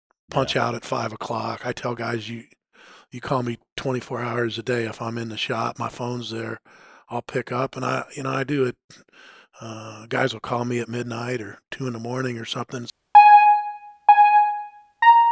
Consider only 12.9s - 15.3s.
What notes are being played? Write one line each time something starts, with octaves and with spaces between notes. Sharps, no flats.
G#5
G#5
A#5